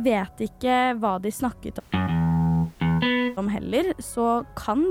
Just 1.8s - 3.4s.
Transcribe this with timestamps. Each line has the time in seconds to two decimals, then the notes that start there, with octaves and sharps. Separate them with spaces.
1.94 F#2
2.09 E2
2.81 E2
3.02 B3